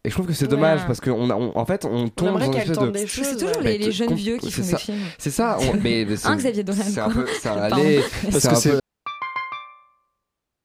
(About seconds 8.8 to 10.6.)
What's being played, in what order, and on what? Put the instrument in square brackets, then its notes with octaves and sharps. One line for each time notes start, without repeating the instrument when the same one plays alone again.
[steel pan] D6
C6
C6
D6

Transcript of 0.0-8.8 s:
Et je trouve que c'est Ouais. dommage parce que on, a- on- en fait, on tombe aimerait dans une qu'elle espèce tente de. des C'est choses, toujours les, les jeunes vieux qui font ça. des films. C'est ça. on- mais, mais c'est- Un Xavier Dolan, C'est un peu, allez, Parce que c'est peu-